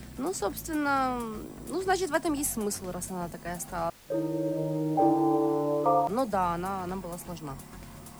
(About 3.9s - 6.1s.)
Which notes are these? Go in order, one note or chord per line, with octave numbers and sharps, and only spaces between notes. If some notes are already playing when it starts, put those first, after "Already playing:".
D#3 E4 A4 C#5
D#3
D3 E4 A4 D5 G5
A4 C5 F5 A#5 D6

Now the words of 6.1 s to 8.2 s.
Ну да, она, она была сложна.